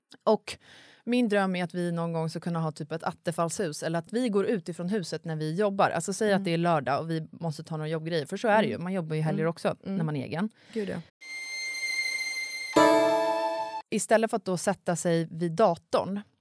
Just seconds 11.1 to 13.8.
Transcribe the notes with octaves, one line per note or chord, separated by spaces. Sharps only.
C7
D#4 E4 A4 D5 A5